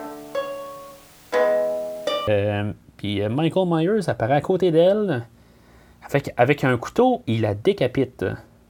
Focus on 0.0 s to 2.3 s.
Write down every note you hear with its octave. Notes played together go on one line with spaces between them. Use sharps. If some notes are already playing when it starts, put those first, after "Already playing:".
Already playing: D3 A3
C#5
E3 G#3 B3
D5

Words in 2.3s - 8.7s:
Puis Michael Myers apparaît à côté d'elle. Fait qu'avec un couteau, il la décapite.